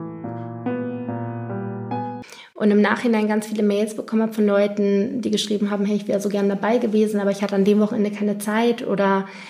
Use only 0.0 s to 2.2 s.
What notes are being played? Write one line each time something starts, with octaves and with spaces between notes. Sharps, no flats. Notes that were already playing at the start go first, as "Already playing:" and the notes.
Already playing: E3 A3
A#2
B3
A#2
G3
B3 G#5